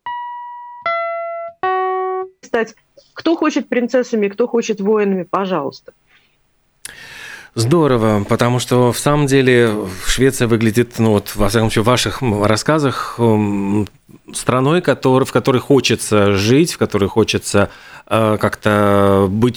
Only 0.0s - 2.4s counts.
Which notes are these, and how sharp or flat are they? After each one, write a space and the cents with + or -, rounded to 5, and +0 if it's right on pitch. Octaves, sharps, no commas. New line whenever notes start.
B5 -35
E5 +40
F#4 +20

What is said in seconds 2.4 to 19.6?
стать, кто хочет принцессами, кто хочет воинами, пожалуйста. Здорово, потому что в самом деле Швеция выглядит, ну вот, во всяком случае, в ваших рассказах страной, в которой хочется жить, в которой хочется э, как-то быть